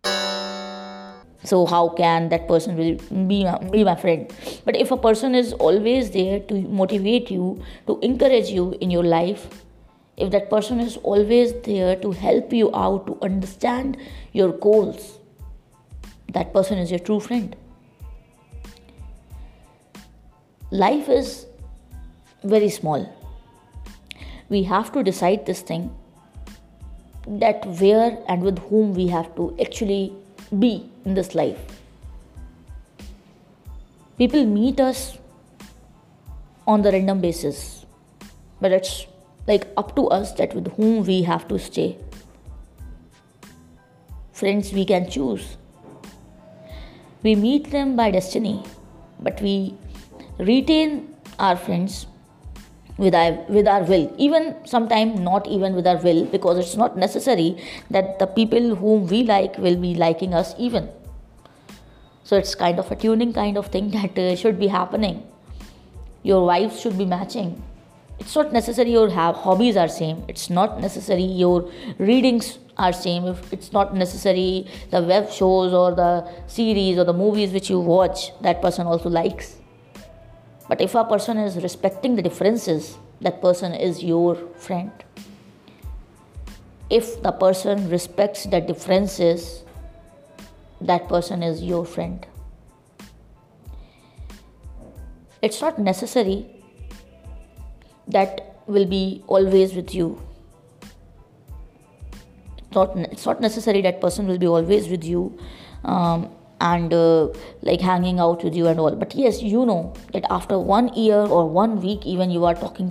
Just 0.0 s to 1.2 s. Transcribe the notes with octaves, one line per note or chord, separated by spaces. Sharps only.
G2 F#4 C5 C#5 F#5 B5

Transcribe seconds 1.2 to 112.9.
So how can that person will be, be my friend? But if a person is always there to motivate you to encourage you in your life if that person is always there to help you out to understand your goals that person is your true friend. Life is very small. We have to decide this thing that where and with whom we have to actually be in this life. People meet us on the random basis but it's like up to us that with whom we have to stay. Friends we can choose. We meet them by destiny, but we retain our friends with our, with our will even sometimes not even with our will because it's not necessary that the people whom we like will be liking us even so it's kind of a tuning kind of thing that uh, should be happening your wives should be matching it's not necessary your hobbies are same. It's not necessary your readings are same. If it's not necessary the web shows or the series or the movies which you watch that person also likes. But if a person is respecting the differences that person is your friend. If the person respects the differences that person is your friend. It's not necessary that will be always with you. It's not, it's not necessary that person will be always with you um, and uh, like hanging out with you and all. But yes you know that after one year or one week even you are talking